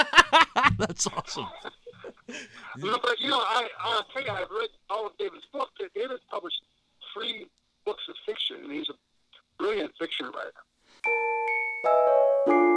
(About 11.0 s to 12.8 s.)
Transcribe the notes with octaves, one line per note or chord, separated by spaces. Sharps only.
A#4 A5 D7
C#7
B4 D#5 E5 G#5 E6
C#5
D4 F4 A4 G#5 D6 C7